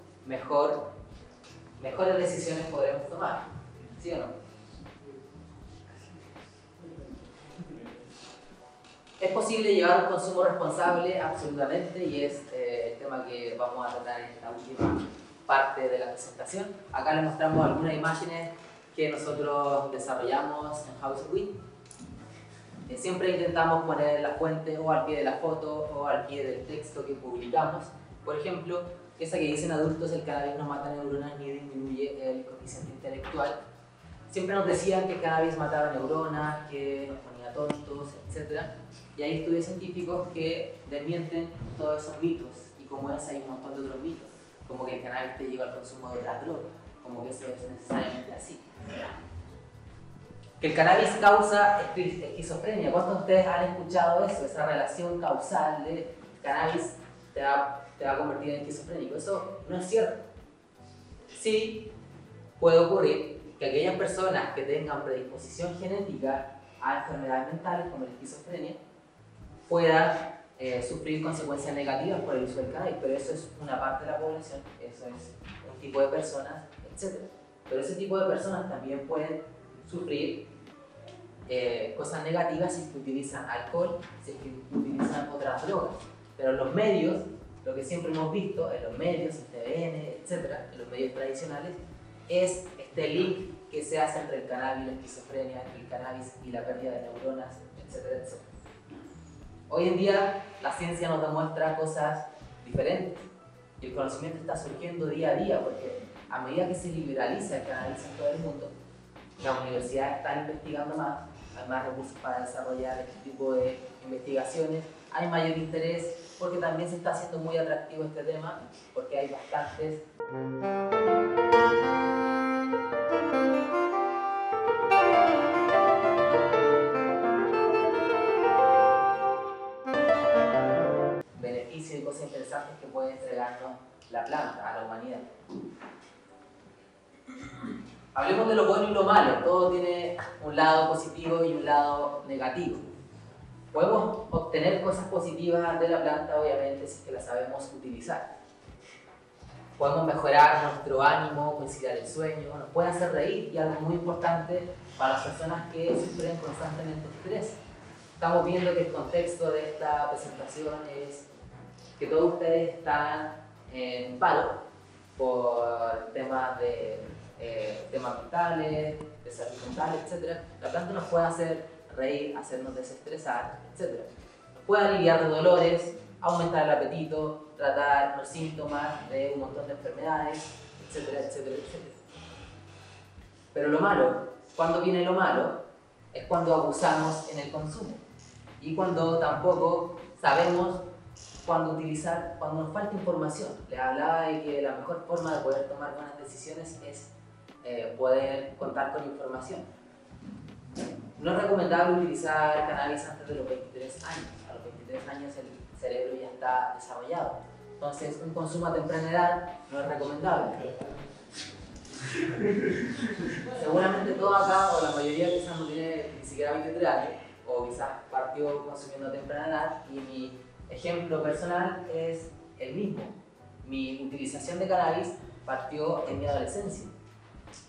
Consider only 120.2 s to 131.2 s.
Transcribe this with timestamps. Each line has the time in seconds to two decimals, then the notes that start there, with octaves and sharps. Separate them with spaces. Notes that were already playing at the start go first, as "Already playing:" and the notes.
Already playing: A#4
120.31 C3
120.61 G3
120.92 A3 A4
121.07 F4
121.37 A#4
121.52 A#3 A#4
121.82 C4
122.72 A#4
122.92 D5
123.10 E4 A#4
123.21 D4
123.32 C4
123.52 D4
123.73 F4
123.93 G4
124.52 A4
124.68 A#4
124.82 A#4
124.90 G4
124.97 D5
125.01 F4
125.13 E4 F5
125.26 E4
125.33 D4
125.53 F4
125.68 D5
125.73 G4 E5
125.88 E5
126.03 F4 E5
126.18 D5
126.29 D4
126.32 E4 A#4
126.53 A4
126.62 D4
126.73 A4
126.93 C4
127.09 F4
127.23 A#3 F4
127.38 G4
127.46 A#4
127.53 G4 A4
127.68 E4
127.73 A4
127.83 E4
127.93 A#4
127.98 E4
128.09 A#4
128.13 F4 A4
128.28 G4
128.37 F4
128.43 G4 A#4
128.58 C5
128.74 C5
129.86 C4
129.94 D4 D5
130.08 E5
130.14 D4
130.24 D5
130.34 A#3 E5
130.53 C3 E5
130.69 D5
130.75 E3
130.84 D3 C5
130.98 F4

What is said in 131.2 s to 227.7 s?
beneficios y cosas interesantes que puede entregarnos la planta a la humanidad. Hablemos de lo bueno y lo malo, todo tiene un lado positivo y un lado negativo. Podemos obtener cosas positivas de la planta, obviamente, si es que la sabemos utilizar. Podemos mejorar nuestro ánimo, conciliar el sueño, nos puede hacer reír y algo muy importante para las personas que sufren constantemente estrés. Estamos viendo que el contexto de esta presentación es que todos ustedes están en paro por temas de eh, temas mentales, de salud mental, etc. La planta nos puede hacer reír, hacernos desestresar, etc. Nos puede aliviar de dolores, aumentar el apetito, tratar los síntomas de un montón de enfermedades, etcétera, etcétera, etcétera. Pero lo malo, cuando viene lo malo, es cuando abusamos en el consumo y cuando tampoco sabemos cuando utilizar, cuando nos falta información. Les hablaba de que la mejor forma de poder tomar buenas decisiones es eh, poder contar con información. No es recomendable utilizar cannabis antes de los 23 años. A los 23 años el cerebro ya está desarrollado. Entonces, un consumo a temprana edad no es recomendable. Seguramente todo acá, o la mayoría quizás no tiene ni siquiera 23 años, o quizás partió consumiendo temprana edad, y mi ejemplo personal es el mismo. Mi utilización de cannabis partió en mi adolescencia.